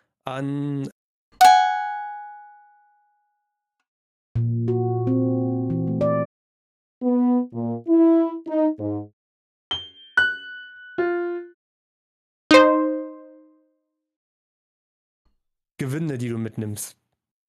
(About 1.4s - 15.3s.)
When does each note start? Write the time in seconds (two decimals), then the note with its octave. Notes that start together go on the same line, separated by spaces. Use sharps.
1.41 F#5 G#5
4.36 A#2
4.68 F#4
5.07 C4
5.70 E3
5.87 A3
6.01 D5
7.02 B3
7.53 A#2
7.88 E4
8.47 D#4
8.79 G#2
9.71 G7
10.17 F#6
10.98 F4
12.51 D#4 C5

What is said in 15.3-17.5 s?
Gewinde, die du mitnimmst.